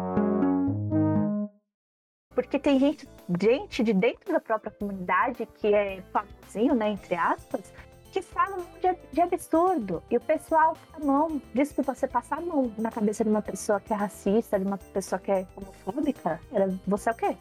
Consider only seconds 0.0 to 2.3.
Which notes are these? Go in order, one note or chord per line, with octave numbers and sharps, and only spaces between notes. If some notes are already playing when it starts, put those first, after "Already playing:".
Already playing: F#2 F#3
G#3
C#4
G#2
G#2 D#3 D#4
G#3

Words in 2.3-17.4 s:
Porque tem gente, gente de dentro da própria comunidade que é famosinho, né, entre aspas, que fala um de, de absurdo. E o pessoal fica a mão. Desculpa, você passar a mão na cabeça de uma pessoa que é racista, de uma pessoa que é homofóbica, era- você é o quê?